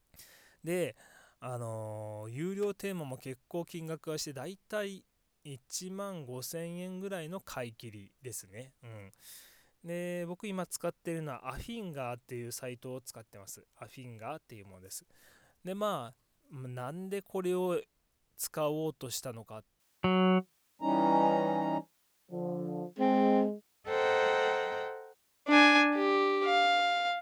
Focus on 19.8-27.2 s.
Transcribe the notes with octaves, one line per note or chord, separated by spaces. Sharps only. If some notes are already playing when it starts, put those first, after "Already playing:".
F#3
E3 G3 C#4 D#4 A#5
D3 F3
G#3 C4
A4 C5 D#5 F#5 G5 A#5
D4 G#5
G4
F5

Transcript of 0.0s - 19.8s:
であの、有料テーマも結構金額がしてだいたい 1万5000円ぐらいの買い切りですね。うん、で僕今使ってるのはアフィンガーっていうサイトを使ってます。アフィンガーっていうものです。でまあなんでこれを使おうとしたのかっ